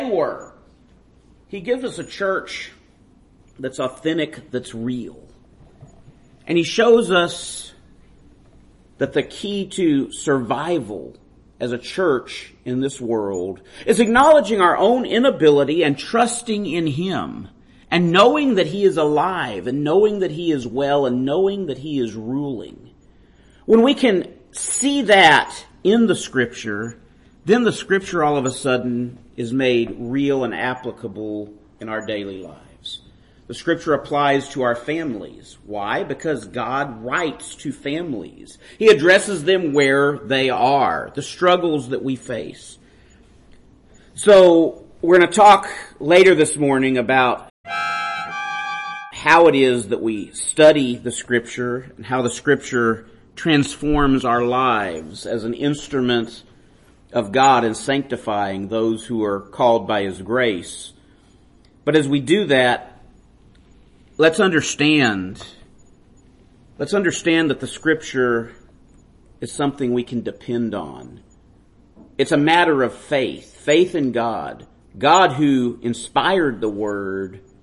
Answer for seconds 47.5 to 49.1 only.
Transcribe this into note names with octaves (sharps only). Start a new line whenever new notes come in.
F5 G5 G#5 E6 F6
G5 G#5 D6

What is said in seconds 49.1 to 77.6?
how it is that we study the scripture and how the scripture transforms our lives as an instrument of God in sanctifying those who are called by His grace. But as we do that, let's understand, let's understand that the scripture is something we can depend on. It's a matter of faith, faith in God. God who inspired the word